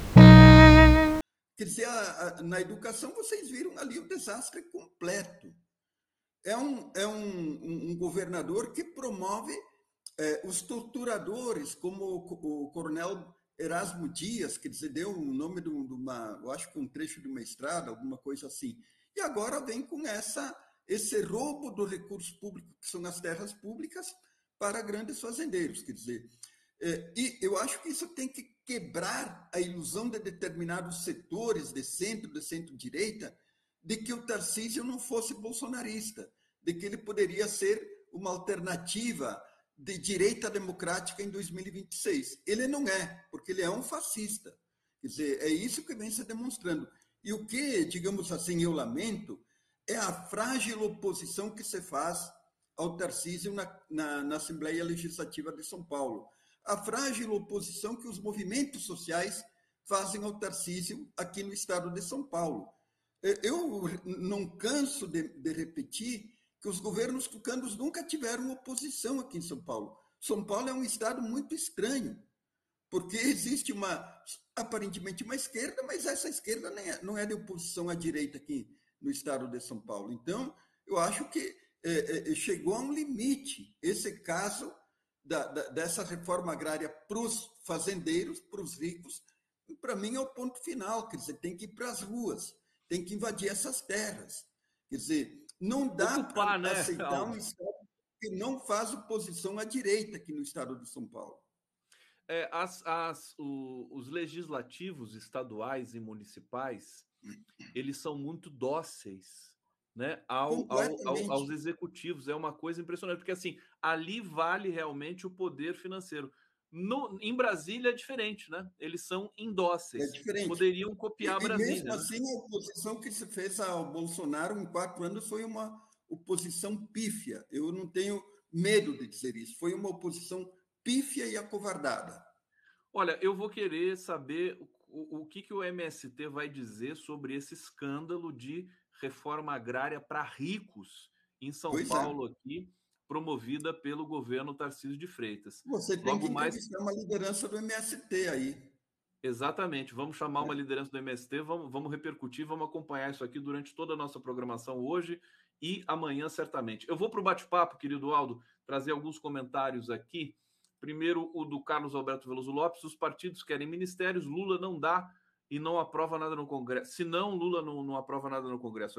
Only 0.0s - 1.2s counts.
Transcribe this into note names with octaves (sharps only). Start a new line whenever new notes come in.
B1 D#4